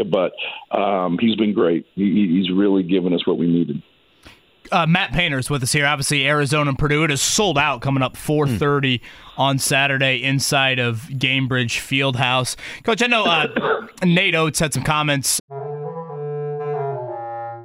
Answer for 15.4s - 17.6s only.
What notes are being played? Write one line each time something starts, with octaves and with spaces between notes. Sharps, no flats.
C#3
D3
D3
E3
E3
D3
D3
C#3
B2
A#2